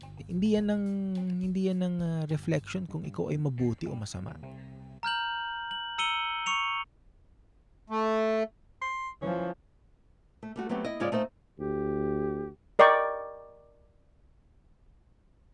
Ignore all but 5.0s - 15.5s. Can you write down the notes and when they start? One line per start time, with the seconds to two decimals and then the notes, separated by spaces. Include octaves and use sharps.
5.03 A#5 F6 G6 F#7
5.71 F#7
5.98 A#5 E6 C#7 D#7 F#7 G7
6.46 C#6 C#7 F7
7.90 A3
8.82 C6
9.22 E3 F3 C#4
10.43 A3
10.56 G3 A3 F#4
10.69 F#3 A3 B3 C4 G4
10.85 E4 D#5
11.00 G#2 C#3 G#3 F4 C#5 D5
11.12 A3 D#4 C5 D5 F5
11.59 D2 G4
12.79 A#4 D5 D#5 G5 C#6